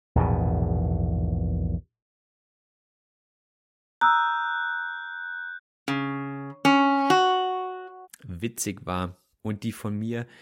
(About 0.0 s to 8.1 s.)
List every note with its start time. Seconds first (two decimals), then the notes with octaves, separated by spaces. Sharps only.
0.15 A#1 E2 G#2 B2
4.01 A#5 D#6 E6 F#6 G6
5.88 C#3
6.65 C#4
7.10 F#4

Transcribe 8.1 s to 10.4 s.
witzig war und die von mir